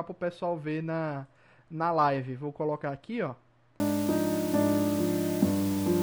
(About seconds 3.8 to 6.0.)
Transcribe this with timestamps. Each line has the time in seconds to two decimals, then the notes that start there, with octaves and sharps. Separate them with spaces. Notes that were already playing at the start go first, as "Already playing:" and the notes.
Already playing: G#2 D4
4.08 F3 D#4
4.53 G#2 D4
4.98 F3
5.42 G2
5.86 F3